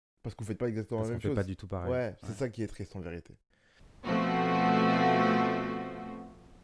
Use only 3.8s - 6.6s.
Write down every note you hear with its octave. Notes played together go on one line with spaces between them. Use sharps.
B2 F3 A3 C4 F#4